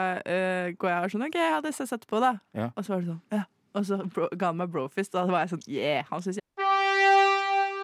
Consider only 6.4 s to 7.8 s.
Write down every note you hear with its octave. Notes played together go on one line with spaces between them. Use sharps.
G4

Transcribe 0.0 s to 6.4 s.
eh, går jeg og sånn OK, jeg hadde sett på, da. Ja. Og så var det sånn, ja. Og så bro, ga han meg brofist, og da var jeg sånn Yeah, han syns